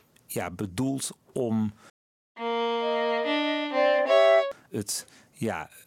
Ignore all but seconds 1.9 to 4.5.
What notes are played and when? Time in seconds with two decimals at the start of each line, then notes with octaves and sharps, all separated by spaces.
2.38 A#3
2.80 D#5
3.26 D4
3.73 C4 D5
4.07 G4 C#5 E5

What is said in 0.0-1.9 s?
ja, bedoeld om